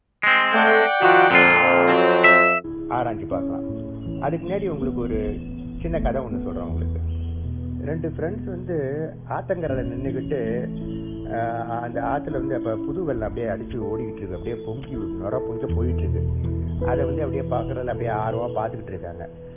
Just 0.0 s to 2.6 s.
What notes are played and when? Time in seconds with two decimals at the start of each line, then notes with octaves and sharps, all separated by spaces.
0.23 G#3 C4
0.53 A3 D5 F#5 G5
1.02 D#3 F3 F4 F#4
1.31 F2 A#2 D3 F4
1.87 F#3 C4
2.24 E5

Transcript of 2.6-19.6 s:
ஆராய்ச்சி பார்க்கலாம். அதுக்கு முன்னாடி உங்களுக்கு ஒரு சின்ன கதை ஒன்று சொல்றேன் உங்களுக்கு. ரெண்டு ஃப்ரெண்ட்ஸ் வந்து ஆத்தங்கரையில நின்றுக்கிட்டு அந்த ஆற்றுல வந்து அப்போ புது வெள்ளம் அப்படியே அடிச்சு ஓடிக்கிட்டு இருக்கு. அப்படியே பொங்கி நுர பொங்க போயிட்டு இருக்கு. அதை வந்து அப்படியே பாக்குறதுல அப்படியே ஆர்வமாக பாத்துக்கிட்டு இருக்காங்க.